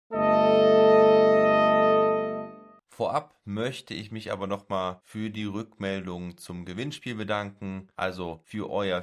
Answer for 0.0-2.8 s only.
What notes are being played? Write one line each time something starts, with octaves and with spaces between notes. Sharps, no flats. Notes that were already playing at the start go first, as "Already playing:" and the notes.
G1 A3 A4 D#5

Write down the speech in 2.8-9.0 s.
Vorab möchte ich mich aber nochmal für die Rückmeldung zum Gewinnspiel bedanken, also für euer